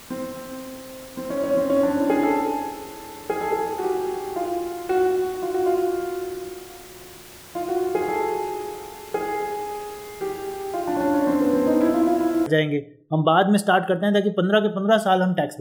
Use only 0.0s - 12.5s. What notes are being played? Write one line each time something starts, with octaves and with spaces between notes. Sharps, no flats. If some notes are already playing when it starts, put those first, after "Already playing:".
C4
C4
C#4
C#4
C4
C#4
D4
E4
G#4
A4
G#4
A4
G#4
F#4
G4
F4
F#4
F4
F#4
F4
F4
F#4
G#4
A4
G#4
G4
F4
D4
C#4
D4
C#4
C4
B3
C4
D#4
E4
F4
F4
E4